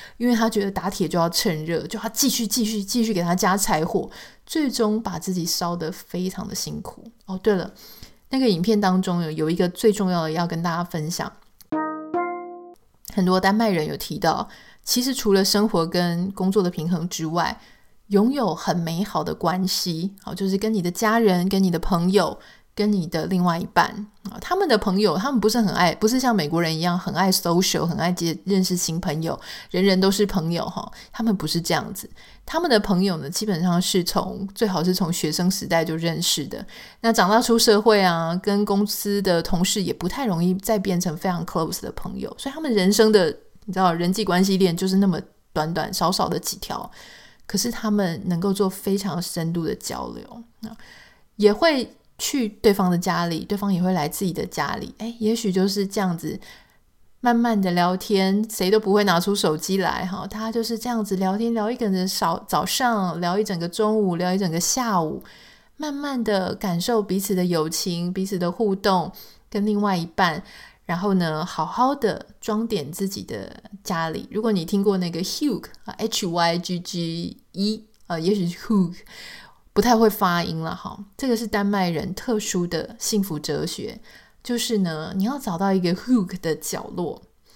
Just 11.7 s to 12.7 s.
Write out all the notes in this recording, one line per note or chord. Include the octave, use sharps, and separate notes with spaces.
D#4
F4